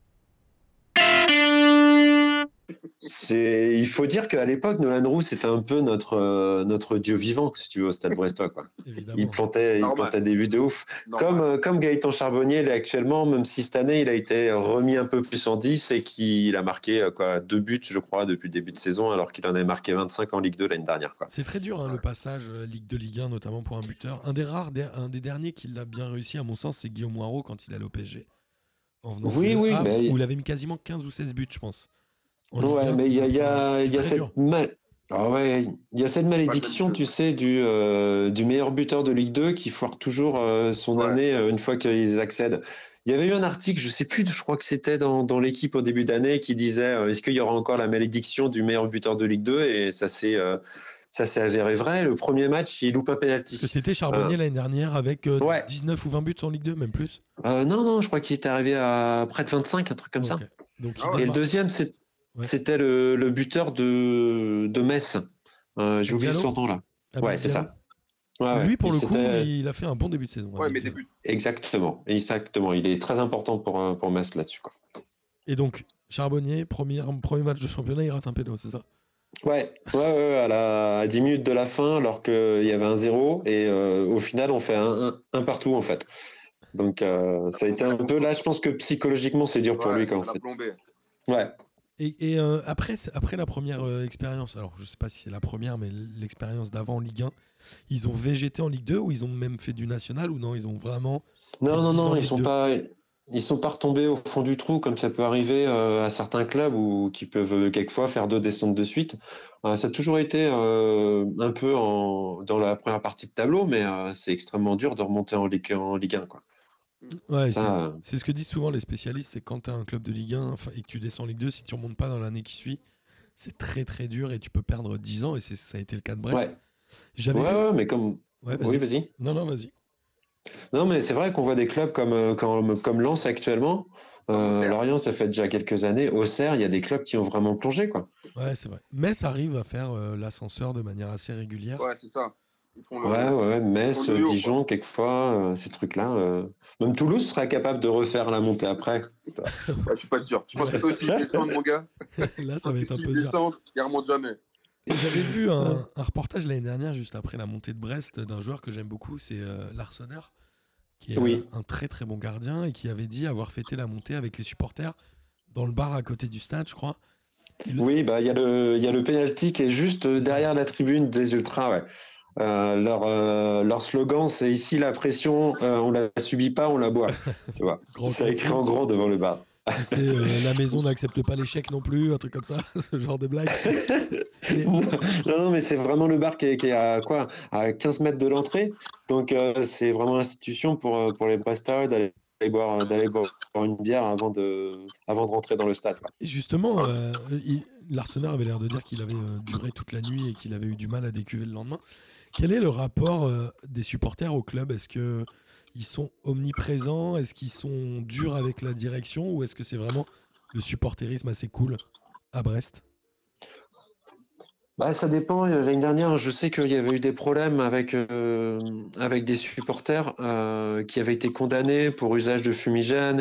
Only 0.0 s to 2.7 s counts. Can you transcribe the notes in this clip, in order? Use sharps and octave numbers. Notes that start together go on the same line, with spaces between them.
F4 E5
D4